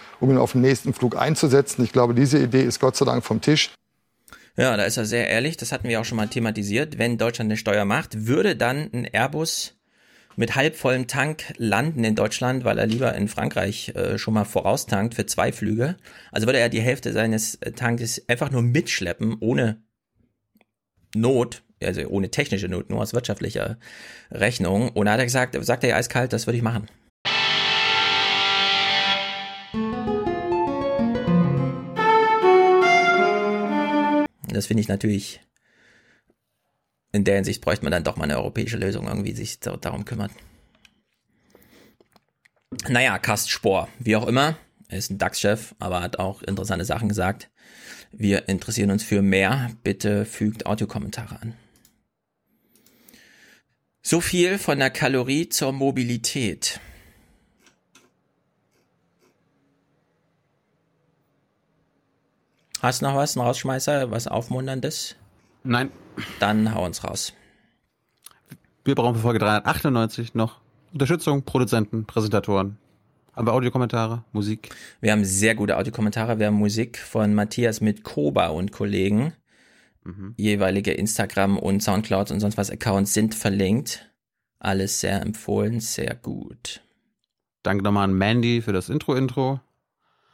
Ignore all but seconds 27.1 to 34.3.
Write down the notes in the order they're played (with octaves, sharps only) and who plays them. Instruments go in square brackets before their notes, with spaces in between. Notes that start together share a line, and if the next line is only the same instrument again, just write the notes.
[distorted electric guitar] G3 A4
[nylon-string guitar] A3
B3
G#4
F4
A5
C#4
C#5
A#3
B4
F3
C#3
C4
[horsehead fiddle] A4
F#4
F5
G#3
D4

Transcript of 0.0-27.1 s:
um ihn auf den nächsten Flug einzusetzen. Ich glaube, diese Idee ist Gott sei Dank vom Tisch. Ja, da ist er sehr ehrlich. Das hatten wir auch schon mal thematisiert. Wenn Deutschland eine Steuer macht, würde dann ein Airbus mit halbvollem Tank landen in Deutschland, weil er lieber in Frankreich äh, schon mal voraustankt für zwei Flüge. Also würde er die Hälfte seines äh, Tankes einfach nur mitschleppen, ohne Not, also ohne technische Not, nur aus wirtschaftlicher Rechnung. Und da hat er gesagt, sagt er eiskalt, das würde ich machen.